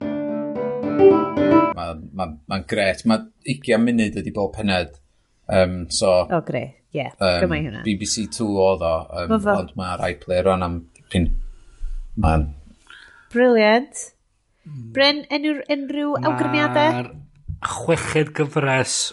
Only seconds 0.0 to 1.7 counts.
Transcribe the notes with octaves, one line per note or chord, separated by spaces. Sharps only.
D2 D4
D3 A3
D2 B3
D3 A3 D4
G4
D2 E4
D3 G3 D4
E4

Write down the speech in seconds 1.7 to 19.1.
Mae'n ma, ma, ma gret. Mae 20 munud ydi bob pened. Um, so, oh, gret. Yeah, um, gymau hwnna. BBC 2 oedd o, um, ma -fo. ond mae'r iPlayer o'n am... Man. Brilliant. Hmm. Bryn, enw, unrhyw awgrymiadau? Mae'r chweched gyfres